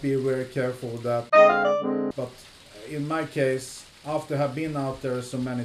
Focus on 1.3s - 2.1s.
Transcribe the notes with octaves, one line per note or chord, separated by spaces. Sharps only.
D3 G#3 C4 D#5
F5
D5
D3 G#3 C4